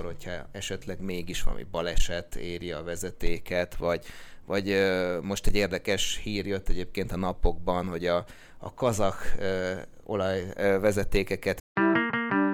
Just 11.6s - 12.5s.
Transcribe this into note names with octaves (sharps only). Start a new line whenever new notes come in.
G3 E4
A#3
A#3
G3 D4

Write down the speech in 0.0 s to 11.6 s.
hogyha esetleg mégis valami baleset éri a vezetéket, vagy, vagy most egy érdekes hír jött egyébként a napokban, hogy a, a kazak olajvezetékeket